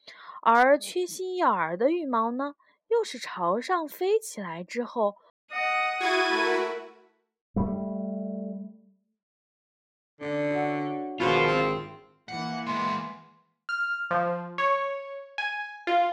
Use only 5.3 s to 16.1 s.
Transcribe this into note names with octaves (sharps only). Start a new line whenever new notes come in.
D#5 F#5 D#6
E4 F#4 G#4 G#6 A6 D#7
A3 A#4 B5
G3 A3
D3 D4
F#4 C#5 E5
G#1 B2 F4 G#4 C5
C4
E3 A#3 F#5
G#3 B3 C6
F6
F3
C#5
G#5
F4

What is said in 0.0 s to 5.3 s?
而缺心眼儿的羽毛呢，又是朝上飞起来之后